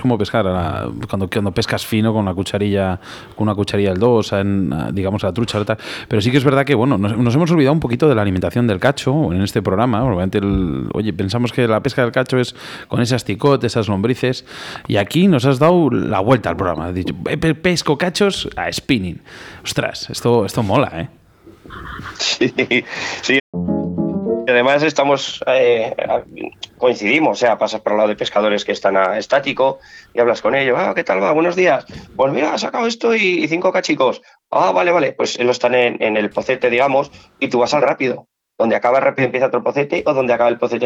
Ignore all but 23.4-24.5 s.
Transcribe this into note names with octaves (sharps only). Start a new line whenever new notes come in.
F2
E3 G#3 C#4
F2
E3 G#3 C#4
G3
A#3 F4 A#4 E5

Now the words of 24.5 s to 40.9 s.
además estamos, eh, coincidimos, o sea, pasas por el lado de pescadores que están a estático y hablas con ellos, ah, ¿qué tal va? Buenos días. Pues mira, ha sacado esto y, cinco cachicos. Ah, vale, vale, pues ellos están en, el pocete, digamos, y tú vas al rápido. Donde acaba el rápido empieza otro pocete o donde acaba el pocete